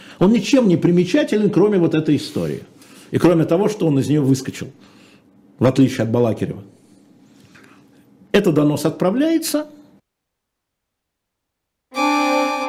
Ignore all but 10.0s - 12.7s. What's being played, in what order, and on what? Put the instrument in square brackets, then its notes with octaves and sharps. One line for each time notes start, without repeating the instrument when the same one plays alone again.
[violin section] C4 D4 [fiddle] G#5 D6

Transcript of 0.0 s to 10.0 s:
Он ничем не примечателен, кроме вот этой истории. И кроме того, что он из нее выскочил, в отличие от Балакирева. Этот донос отправляется,